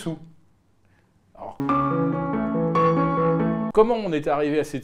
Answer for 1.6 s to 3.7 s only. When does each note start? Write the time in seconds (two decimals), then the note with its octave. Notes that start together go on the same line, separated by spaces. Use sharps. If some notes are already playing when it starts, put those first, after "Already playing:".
Already playing: C#3
1.69 C#4 D6
1.91 E3
2.12 C#4
2.33 A3
2.54 E3
2.75 E3 C#6
2.96 C#4
3.17 E3
3.40 A3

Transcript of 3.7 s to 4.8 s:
comment on est arrivé à cette